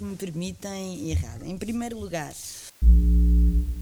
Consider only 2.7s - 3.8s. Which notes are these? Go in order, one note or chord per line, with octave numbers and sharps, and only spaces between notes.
A#1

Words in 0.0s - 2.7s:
me permitem, errado. Em primeiro lugar,